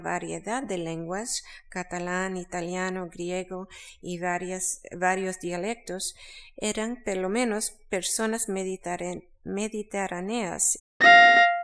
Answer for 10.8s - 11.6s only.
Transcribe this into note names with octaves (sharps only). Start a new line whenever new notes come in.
F5 A#6